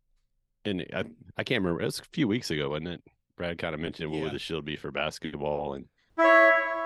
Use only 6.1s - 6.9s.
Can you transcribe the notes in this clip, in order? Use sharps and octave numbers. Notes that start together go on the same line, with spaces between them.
E4 C#5 E5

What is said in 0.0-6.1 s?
and I I can't remember. It was a few weeks ago, wasn't it? Brad kind of mentioned what Yeah. would the shield be for basketball, and